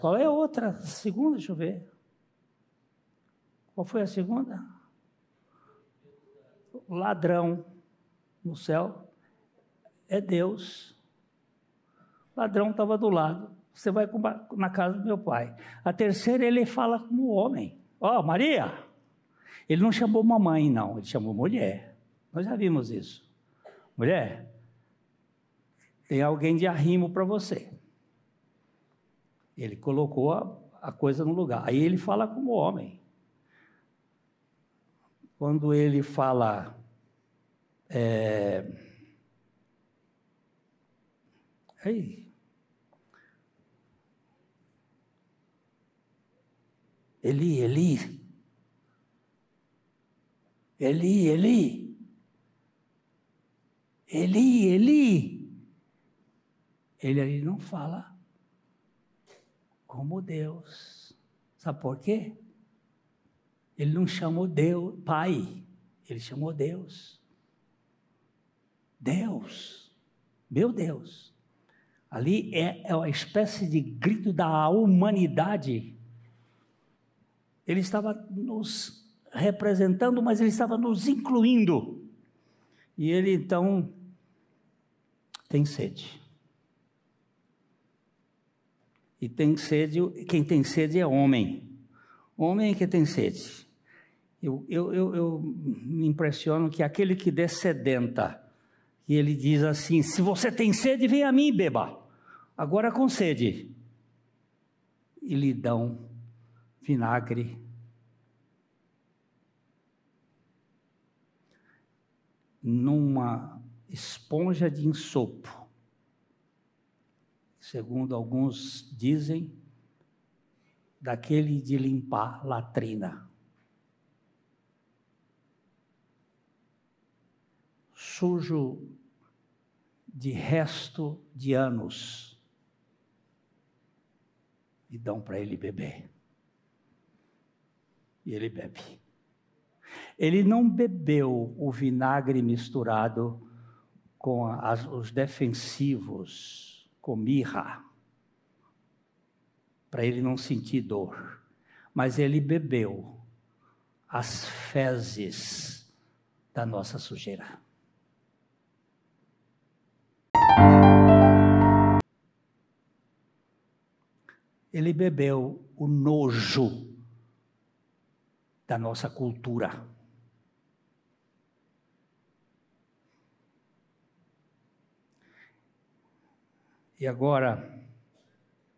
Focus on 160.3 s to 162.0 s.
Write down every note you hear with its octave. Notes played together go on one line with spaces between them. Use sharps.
A#5
A5
G5
G1 G2 D3 F5
G5
E5
G5
A#5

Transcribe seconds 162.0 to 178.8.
Ele bebeu o nojo da nossa cultura. E agora,